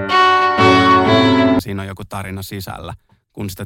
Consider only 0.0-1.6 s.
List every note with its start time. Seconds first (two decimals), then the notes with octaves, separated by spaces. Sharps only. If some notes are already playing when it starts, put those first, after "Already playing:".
Already playing: G2
0.09 F#4
0.58 F#2 A2 F#4
1.06 A2 C3 E4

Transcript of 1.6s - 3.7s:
siinä on joku tarina sisällä, kun sitä